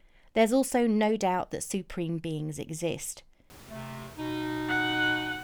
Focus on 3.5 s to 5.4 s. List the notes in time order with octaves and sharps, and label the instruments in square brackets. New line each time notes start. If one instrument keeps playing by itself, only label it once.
[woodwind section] C3 A3
B2 D#4
[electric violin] F#5 F#6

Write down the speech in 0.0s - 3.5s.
There's also no doubt that supreme beings exist.